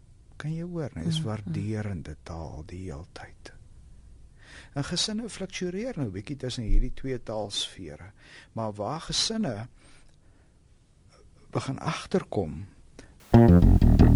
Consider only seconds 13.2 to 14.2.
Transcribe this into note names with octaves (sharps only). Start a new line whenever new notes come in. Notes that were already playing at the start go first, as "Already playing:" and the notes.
A#2
F2
F1
D#1
D#1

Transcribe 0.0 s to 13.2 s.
Kan jy hoor? Dit is mm, mm. waarderende taal die hele tyd. En gesinne fluktueer nou bietjie tussen hierdie twee taalsfere. Maar waar gesinne begin agterkom,